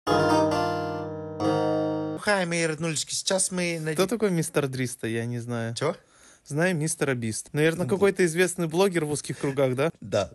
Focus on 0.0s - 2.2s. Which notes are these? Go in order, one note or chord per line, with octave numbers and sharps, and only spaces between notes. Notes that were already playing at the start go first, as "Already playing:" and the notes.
G2 D#3 F4 G#4
F4
D#4 G4
D4 F4
G#2 D#3